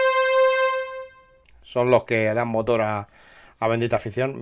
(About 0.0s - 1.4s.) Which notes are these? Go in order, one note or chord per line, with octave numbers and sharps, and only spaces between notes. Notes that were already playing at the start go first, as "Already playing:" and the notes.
Already playing: C5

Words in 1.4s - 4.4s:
Son los que dan motor a, a Bendita Afición.